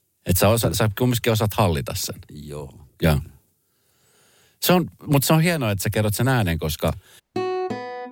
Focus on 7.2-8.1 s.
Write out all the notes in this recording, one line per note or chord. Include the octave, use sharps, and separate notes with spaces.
F#4
B3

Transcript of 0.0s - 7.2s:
Että sä, osa, sä kumminkin osaat hallita sen. Joo. Joo. Se on, mutta se on hienoa, että sä kerrot sen äänen, koska